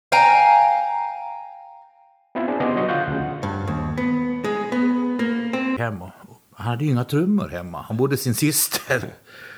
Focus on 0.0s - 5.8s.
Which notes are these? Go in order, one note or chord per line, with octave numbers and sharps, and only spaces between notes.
F5 G5 G#5 A#5
B3 C4 E4 F4
D4 G#4 C5
C#3 B3 G4 D#5 C6 D6
F#3 D#5 C#6
D3 F4 F5 F#5 G6
D2 C#3
G2
D#2
B3
G#3
B3
A#3
C4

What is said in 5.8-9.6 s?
hem och, och han hade ju inga trummor hemma. Han bodde sin syster.